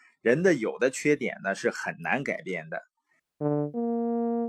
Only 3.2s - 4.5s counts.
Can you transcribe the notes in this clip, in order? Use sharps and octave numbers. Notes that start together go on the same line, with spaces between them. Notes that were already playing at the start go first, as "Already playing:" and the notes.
D3
A#3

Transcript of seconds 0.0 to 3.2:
人的有的缺点呢是很难改变的。